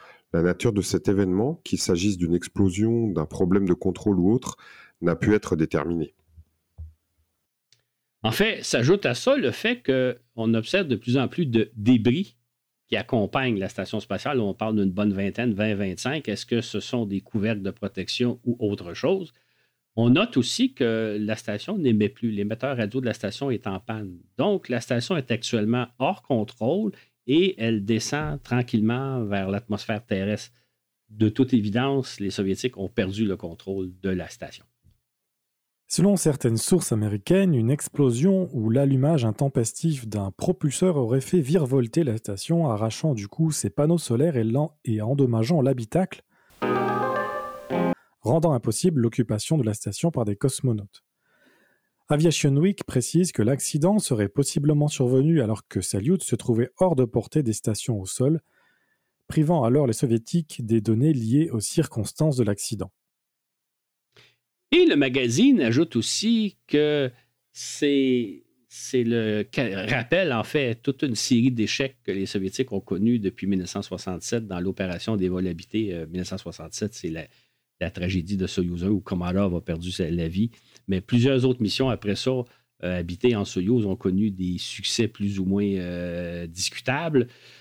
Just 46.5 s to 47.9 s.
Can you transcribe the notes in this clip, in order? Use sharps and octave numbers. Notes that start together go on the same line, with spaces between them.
B2 G#3 D#4
G4
G#4
C5
D5
C3 F3 G#3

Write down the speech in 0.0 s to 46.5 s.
La nature de cet événement, qu'il s'agisse d'une explosion, d'un problème de contrôle ou autre, n'a pu être déterminée. En fait, s'ajoute à ça le fait qu'on observe de plus en plus de débris qui accompagnent la station spatiale. On parle d'une bonne vingtaine, 20-25. Est-ce que ce sont des couvercles de protection ou autre chose? On note aussi que la station n'émet plus. L'émetteur radio de la station est en panne. Donc, la station est actuellement hors contrôle et elle descend tranquillement vers l'atmosphère terrestre. De toute évidence, les Soviétiques ont perdu le contrôle de la station. Selon certaines sources américaines, une explosion ou l'allumage intempestif d'un propulseur aurait fait virevolter la station, arrachant du coup ses panneaux solaires et, endommageant l'habitacle,